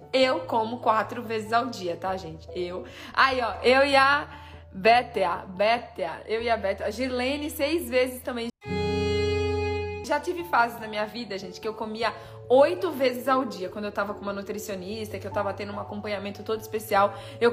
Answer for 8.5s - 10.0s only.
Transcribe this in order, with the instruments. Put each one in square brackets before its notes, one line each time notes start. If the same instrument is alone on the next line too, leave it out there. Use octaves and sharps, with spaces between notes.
[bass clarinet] F2 [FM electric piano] A#2 D#3 F#3 [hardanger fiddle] G#4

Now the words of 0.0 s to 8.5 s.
Eu como quatro vezes ao dia, tá, gente? Eu. Aí, ó, eu e a Bétea, Bétea, eu e a Bétea. A Girlene, seis vezes também.